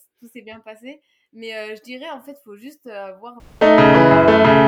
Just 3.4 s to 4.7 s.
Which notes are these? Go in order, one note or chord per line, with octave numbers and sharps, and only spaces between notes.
A3 D#4
C#3
E3
F#2
A3
C#3